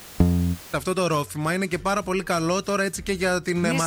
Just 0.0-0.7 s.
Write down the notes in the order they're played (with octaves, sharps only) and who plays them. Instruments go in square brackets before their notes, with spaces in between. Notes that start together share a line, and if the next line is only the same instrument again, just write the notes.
[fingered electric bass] F2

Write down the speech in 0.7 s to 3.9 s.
αυτό το ρόφημα είναι και πάρα πολύ καλό τώρα έτσι και για την ε, Νηστεία.